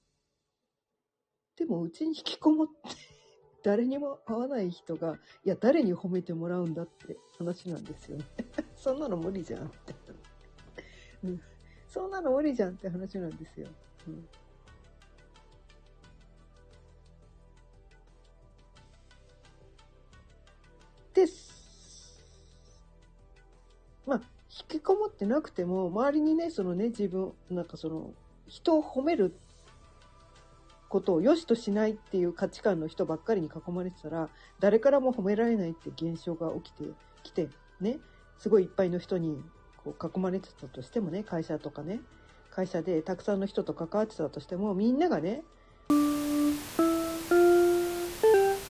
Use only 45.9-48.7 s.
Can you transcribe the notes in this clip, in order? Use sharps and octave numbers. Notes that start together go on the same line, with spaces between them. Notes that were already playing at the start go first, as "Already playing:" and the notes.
Already playing: D4
E4
F4
A4
G4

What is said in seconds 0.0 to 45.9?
でもうちに引きこもって誰にも会わない人が、いや、誰に褒めてもらうんだって話なんですよね。そんなの無理じゃんって。うん、そんなの無理じゃんって話なんですよ。うんです。まあ、引きこもってなくても、周りにね、そのね、自分、なんかその、人を褒めることを良しとしないっていう価値観の人ばっかりに囲まれてたら、誰からも褒められないって現象が起きてきて、ね、すごいいっぱいの人にこう囲まれてたとしてもね、会社とかね、会社でたくさんの人と関わってたとしても、みんながね、